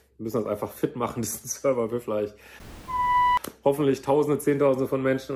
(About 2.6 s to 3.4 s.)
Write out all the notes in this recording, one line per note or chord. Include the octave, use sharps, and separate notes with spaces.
B5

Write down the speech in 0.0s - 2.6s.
wir müssen das einfach fit machen, diesen Server für vielleicht